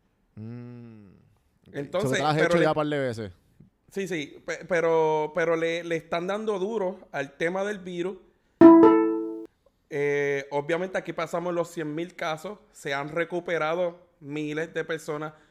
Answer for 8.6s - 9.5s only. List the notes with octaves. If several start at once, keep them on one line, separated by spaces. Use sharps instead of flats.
E4
A4